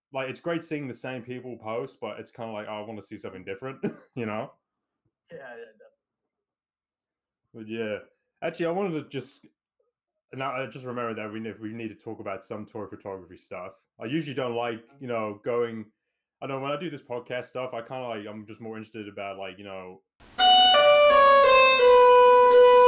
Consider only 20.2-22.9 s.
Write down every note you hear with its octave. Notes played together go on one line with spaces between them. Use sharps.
F#5
D5
C#5
C5
B4
B4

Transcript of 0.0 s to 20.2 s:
like it's great seeing the same people post, but it's kind of like oh, I want to see something different, you know. Yeah, yeah, definitely. But yeah, actually, I wanted to just now I just remember that we need we need to talk about some toy photography stuff. I usually don't like you know going. I know when I do this podcast stuff, I kind of like I'm just more interested about like you know